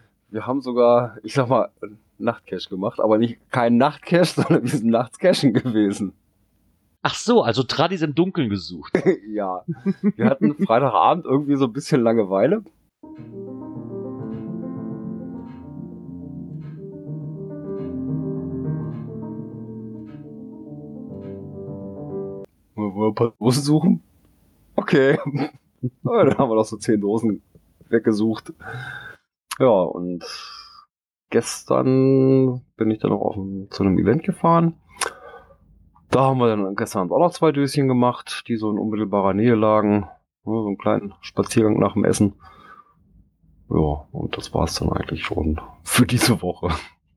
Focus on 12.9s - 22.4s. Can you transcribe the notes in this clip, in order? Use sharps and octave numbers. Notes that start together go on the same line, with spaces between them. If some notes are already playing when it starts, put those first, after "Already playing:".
D#4
A#2
G3
C4
D#4
A#2
G3
C4
A2
A2
F3
C4
A2
A2
F3
C4
A#3
F2
D3
F3
A#3
F2
D3
F3
D#3
D#3
G3
D4
D#3
D#3
G3
D4
G3
F2
C3
D#3
G3
F2
C3
D#3
A#2
A#2
A3
D#4
A#2
A#2
A3
D#4
D#4
D3
A3
C4
D#4
D3
A3
C4
G2
G2
D3
G3
G2
G2
D3
G3